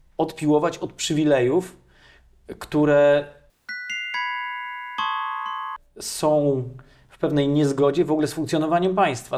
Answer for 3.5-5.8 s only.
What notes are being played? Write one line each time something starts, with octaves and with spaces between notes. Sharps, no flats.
F#6 B6
C7 F7
B5 G#6 B6 C#7
A5 C6 C#6 D#6 G#6
C6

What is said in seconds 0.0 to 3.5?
odpiłować od przywilejów, które